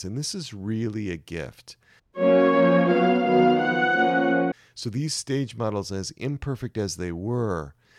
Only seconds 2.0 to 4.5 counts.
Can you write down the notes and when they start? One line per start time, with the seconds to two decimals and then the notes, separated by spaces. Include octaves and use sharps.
2.17 F#3 A#3 C#4 C#5
2.53 F3 A#3 C#4
2.88 F#3 B3 F5
3.24 D#3 F#3 B3 F5
3.59 F3 B3 F#5
3.96 F3 A#3 C#4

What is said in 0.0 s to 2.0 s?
And this is really a gift.